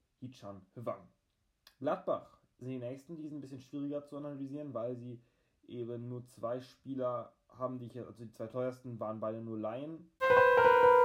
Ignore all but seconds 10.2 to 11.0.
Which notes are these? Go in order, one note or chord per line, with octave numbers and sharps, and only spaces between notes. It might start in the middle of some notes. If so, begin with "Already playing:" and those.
Already playing: C5
B4
C5
A#4
B4
B4